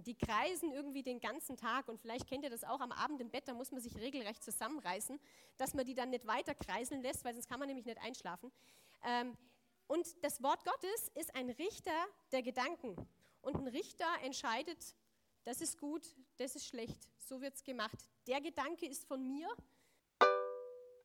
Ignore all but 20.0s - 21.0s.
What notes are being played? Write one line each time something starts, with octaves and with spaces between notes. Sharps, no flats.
G4 B4 D5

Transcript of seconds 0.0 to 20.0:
Die kreisen irgendwie den ganzen Tag und vielleicht kennt ihr das auch am Abend im Bett, da muss man sich regelrecht zusammenreißen, dass man die dann nicht weiter kreiseln lässt, weil sonst kann man nämlich nicht einschlafen. Ähm, und das Wort Gottes ist ein Richter der Gedanken. Und ein Richter entscheidet, das ist gut, das ist schlecht, so wird es gemacht. Der Gedanke ist von mir,